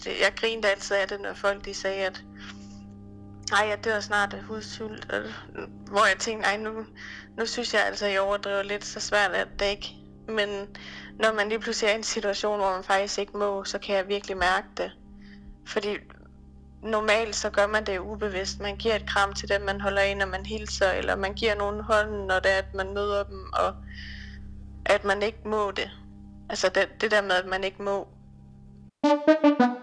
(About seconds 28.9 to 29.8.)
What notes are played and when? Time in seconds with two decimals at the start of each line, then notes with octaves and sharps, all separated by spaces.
29.04 D4
29.27 D#4
29.44 D4
29.60 B3